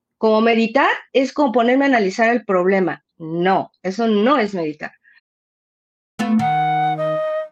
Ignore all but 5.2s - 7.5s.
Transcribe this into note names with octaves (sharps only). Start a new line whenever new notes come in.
A3 B3 F4
D#3 F#5
D#5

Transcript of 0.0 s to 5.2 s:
como meditar es como ponerme a analizar el problema. No, eso no es meditar.